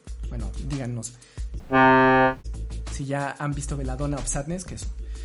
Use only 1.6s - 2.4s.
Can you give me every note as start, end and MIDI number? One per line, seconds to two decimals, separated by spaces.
1.72 2.26 48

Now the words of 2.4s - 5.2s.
si ya han visto Veladona of Sadness, que es